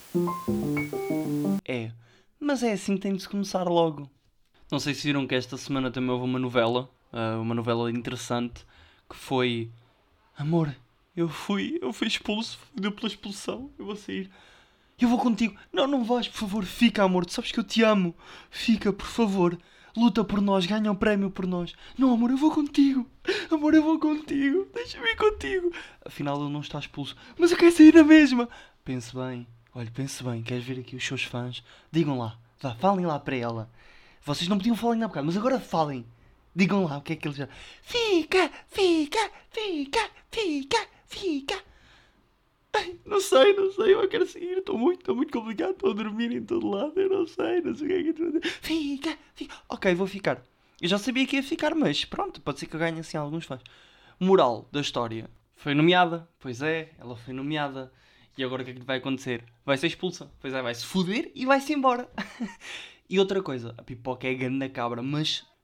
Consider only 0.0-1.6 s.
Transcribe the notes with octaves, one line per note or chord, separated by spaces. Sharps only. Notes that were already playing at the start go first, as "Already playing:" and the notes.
F3
C6
C#2
D3
C#7
G4
D#3
D3
G3